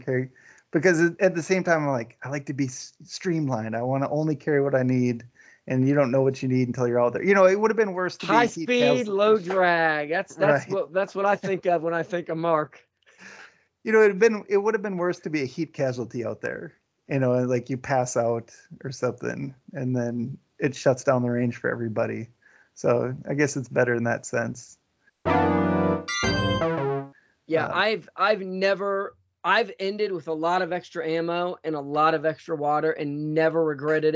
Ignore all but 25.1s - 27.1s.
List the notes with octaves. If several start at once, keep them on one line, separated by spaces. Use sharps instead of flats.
F#2 E3 A#3 B3 D4
D6 F6 B6 C7
A#1 G2 C5 G6
E3
C#3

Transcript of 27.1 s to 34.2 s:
Yeah, uh, I've I've never I've ended with a lot of extra ammo and a lot of extra water and never regretted